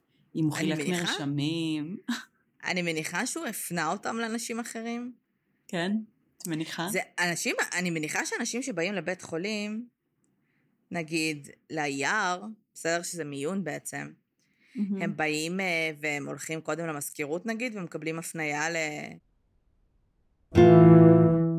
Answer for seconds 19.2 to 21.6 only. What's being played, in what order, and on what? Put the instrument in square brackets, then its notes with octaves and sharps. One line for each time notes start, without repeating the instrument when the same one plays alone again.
[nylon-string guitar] A2 F4 [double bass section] E3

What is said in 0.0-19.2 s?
אם הוא חילק מרשמים. אני מניחה שהוא הפנה אותם לאנשים אחרים. כן? את מניחה? זה אנשים, אני מניחה שאנשים שבאים לבית חולים, נגיד ליער, בסדר שזה מיון בעצם, mm-hmm. הם באים אה, והם הולכים קודם למזכירות נגיד, ומקבלים הפנייה ל...